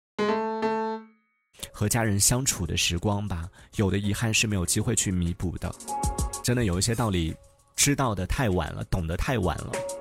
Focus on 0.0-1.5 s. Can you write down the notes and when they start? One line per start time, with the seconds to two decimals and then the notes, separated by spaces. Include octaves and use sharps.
0.19 G#3
0.28 A3
0.62 A3